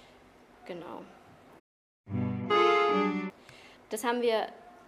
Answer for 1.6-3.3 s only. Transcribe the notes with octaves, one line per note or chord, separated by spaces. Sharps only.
G2 B2
F4 G#4 A4 F5
F#3 G3 D4